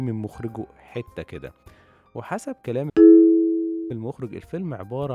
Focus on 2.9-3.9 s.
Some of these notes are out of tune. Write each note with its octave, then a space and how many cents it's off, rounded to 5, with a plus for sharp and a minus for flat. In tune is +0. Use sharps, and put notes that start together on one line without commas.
E4 +0 G#4 +40